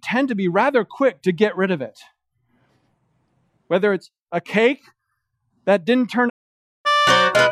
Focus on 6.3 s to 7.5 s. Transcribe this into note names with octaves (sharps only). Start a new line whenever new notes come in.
D5
F#3 F#4 C5
G#3 F4 B4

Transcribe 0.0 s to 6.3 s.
tend to be rather quick to get rid of it. Whether it's a cake that didn't turn